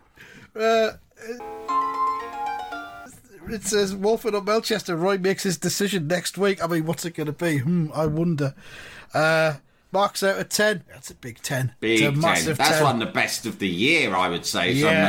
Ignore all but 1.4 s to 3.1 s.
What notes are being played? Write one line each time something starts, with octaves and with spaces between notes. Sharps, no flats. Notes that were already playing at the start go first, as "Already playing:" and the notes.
Already playing: A3 C4 E4 G#4
C#4 F4 A4 C6
B5
C6
C6
A#3 C#4 F4 A#5
G#5
G5
F#5
D4 G4 F5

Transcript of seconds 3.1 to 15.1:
it says Walford or Melchester. Roy makes his decision next week. I mean, what's it going to be? Hmm, I wonder. Uh, Marks out of 10. That's a big 10. Big it's a 10. massive That's 10. one of the best of the year, I would say, from Yeah.